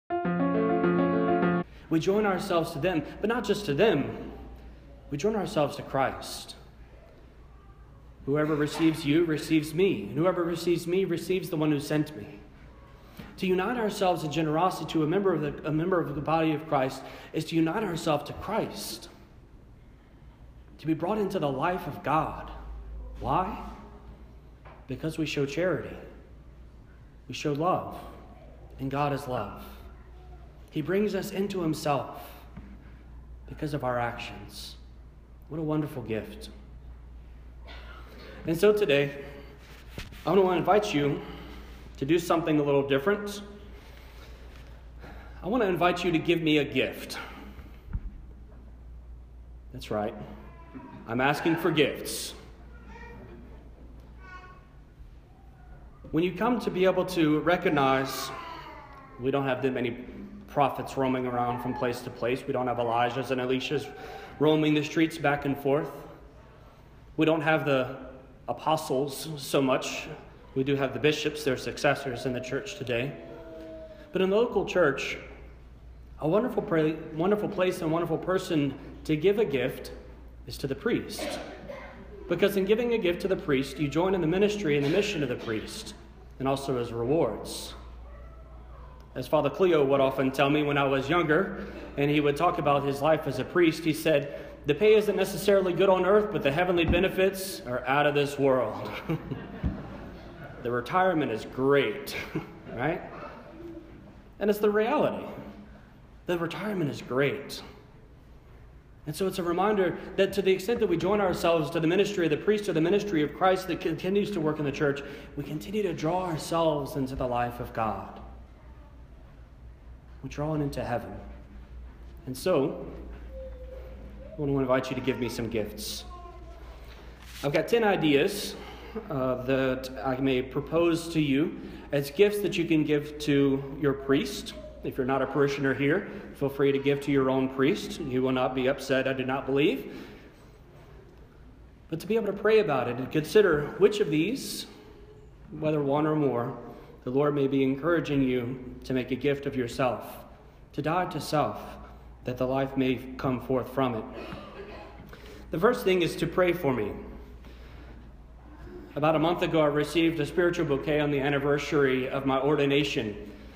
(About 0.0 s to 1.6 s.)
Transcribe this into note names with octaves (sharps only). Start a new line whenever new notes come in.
F4
F3
C#4
A3
F4
F3
C#4
A3
F4
F3